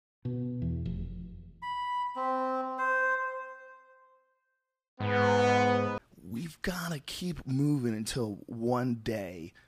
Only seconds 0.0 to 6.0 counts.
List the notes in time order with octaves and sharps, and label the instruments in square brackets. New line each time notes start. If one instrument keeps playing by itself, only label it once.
[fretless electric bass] B2
E2
F1
[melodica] B5
C4
C5
[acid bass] G#2 [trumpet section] B3